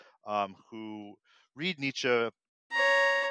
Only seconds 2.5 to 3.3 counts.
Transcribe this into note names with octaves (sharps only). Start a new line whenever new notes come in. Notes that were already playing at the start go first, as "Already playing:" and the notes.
C#5 A#5